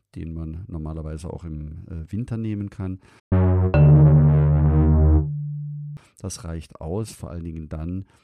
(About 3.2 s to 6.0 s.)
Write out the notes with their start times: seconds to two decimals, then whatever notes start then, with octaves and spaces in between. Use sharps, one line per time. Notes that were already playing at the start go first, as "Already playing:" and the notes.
3.32 F#2
3.74 D#2 D3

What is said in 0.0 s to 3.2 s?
den man normalerweise auch im äh, Winter nehmen kann.